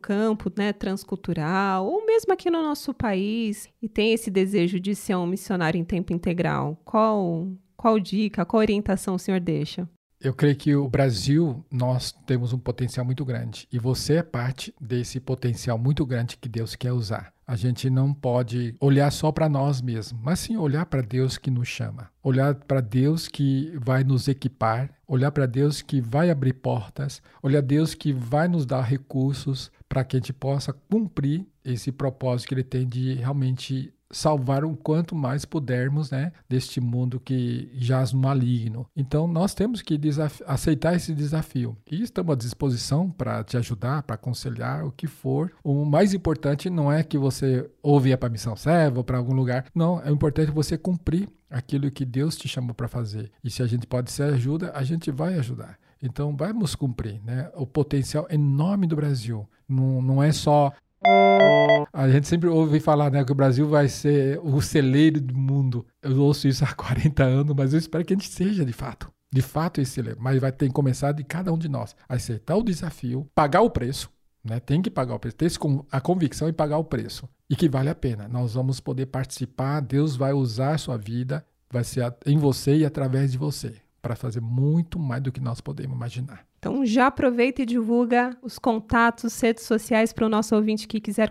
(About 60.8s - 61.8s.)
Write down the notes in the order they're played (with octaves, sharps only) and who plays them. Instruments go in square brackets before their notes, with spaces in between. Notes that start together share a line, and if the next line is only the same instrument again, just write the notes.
[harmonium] G3 [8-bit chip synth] F5
[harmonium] D3 [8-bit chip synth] E5
[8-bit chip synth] E5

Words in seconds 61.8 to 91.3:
A gente sempre ouve falar né, que o Brasil vai ser o celeiro do mundo. Eu ouço isso há 40 anos, mas eu espero que a gente seja de fato. De fato, esse celeiro. Mas vai ter que começar de cada um de nós. Aceitar o desafio, pagar o preço. Né? Tem que pagar o preço. Ter a convicção e pagar o preço. E que vale a pena. Nós vamos poder participar. Deus vai usar a sua vida. Vai ser em você e através de você. Para fazer muito mais do que nós podemos imaginar. Então já aproveita e divulga os contatos, redes sociais para o nosso ouvinte que quiser